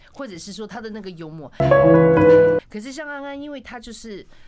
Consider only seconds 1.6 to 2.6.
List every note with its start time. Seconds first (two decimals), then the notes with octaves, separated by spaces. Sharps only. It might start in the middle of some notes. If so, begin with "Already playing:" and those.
Already playing: C#2 E5
1.71 C#5
1.83 E3
1.94 B4
2.17 G#2 B4